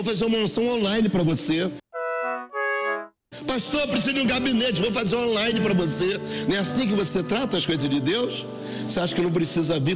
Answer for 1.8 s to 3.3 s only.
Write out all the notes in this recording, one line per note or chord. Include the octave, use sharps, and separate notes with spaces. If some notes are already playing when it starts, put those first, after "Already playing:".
B4 E5
B3 F#4
G#4 C#5
G#3 E4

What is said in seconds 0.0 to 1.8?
fazer uma unção online para você.